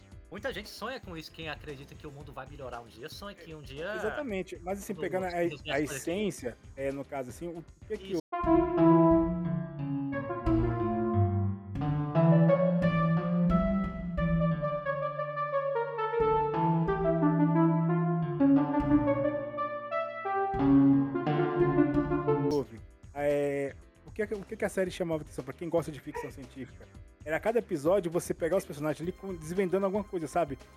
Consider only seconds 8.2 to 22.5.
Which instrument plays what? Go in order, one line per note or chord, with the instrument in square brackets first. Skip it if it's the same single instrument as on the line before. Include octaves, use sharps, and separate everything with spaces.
[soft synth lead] F4
[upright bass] D3 [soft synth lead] E4
[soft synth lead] F4
[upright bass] E3 [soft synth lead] E4
[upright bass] F3
D3
C#3
[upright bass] A#2 [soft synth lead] C#5
[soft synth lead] F4
[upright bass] A#2 [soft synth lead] E4
[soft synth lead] F4
[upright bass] A2
G2
C#3
D3
[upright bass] E3 [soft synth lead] E5
[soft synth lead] D5
[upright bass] F3 [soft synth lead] C#5
[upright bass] E3 [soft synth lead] D5
[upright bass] F3
[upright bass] G3 [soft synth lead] E5
[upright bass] F3
[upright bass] E3 [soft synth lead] D5
[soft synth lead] D5
[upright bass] D3
[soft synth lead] D5
C#5
D5
D5
D5
C#5
A#4
A4
A#4
[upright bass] D3 [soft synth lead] A4
[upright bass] E3
[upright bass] E3 [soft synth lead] G4
[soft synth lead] E4
D4
D4
E4
F4
[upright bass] D3
[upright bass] C#3 [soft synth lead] C#4
[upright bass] D3 [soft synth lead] D4
[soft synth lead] D4
[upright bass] C#3
[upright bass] A#2 [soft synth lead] D4
[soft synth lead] C#5
D5
D5
E5
G4
[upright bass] A#2
C#3
A#2
[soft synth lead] F4
[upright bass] D3
[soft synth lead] F4
[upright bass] C#3 [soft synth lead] F4
[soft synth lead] D4
[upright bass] D3 [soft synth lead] D4
[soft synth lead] F4
[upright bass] C#3 [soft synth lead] A4